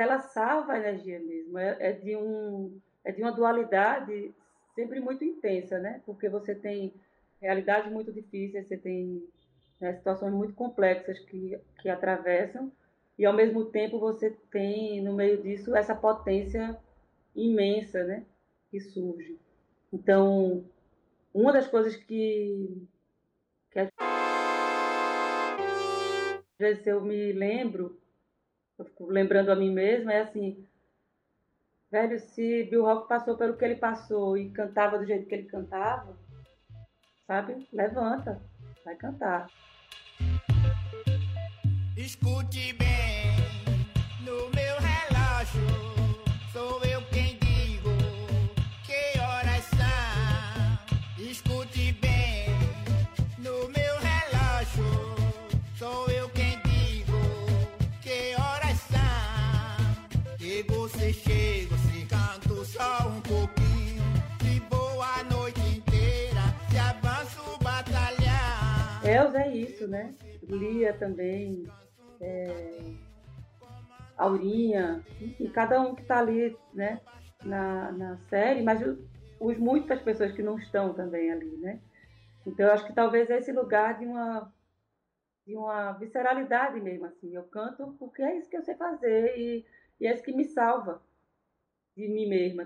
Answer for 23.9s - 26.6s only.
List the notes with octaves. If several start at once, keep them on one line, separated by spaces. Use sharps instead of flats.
B3 D#4 F4 G#4 A4 C5
F#2 G4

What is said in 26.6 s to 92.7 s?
vezes eu me lembro, eu fico lembrando a mim mesma, é assim, velho, se Bill Rock passou pelo que ele passou e cantava do jeito que ele cantava, sabe? Levanta, vai cantar. Escute bem, no meu relógio, sou eu quem digo que horas são. Escute bem, no meu relógio, sou eu quem digo que horas são. E você chega, se canto só um pouquinho, se boa noite inteira, se avança o batalhão. Elza é isso, né? Lia também Aurinha, enfim, cada um que está ali né, na, na série, mas os, muitas pessoas que não estão também ali, né? Então eu acho que talvez é esse lugar de uma de uma visceralidade mesmo assim. Eu canto porque é isso que eu sei fazer e, e é isso que me salva de mim mesma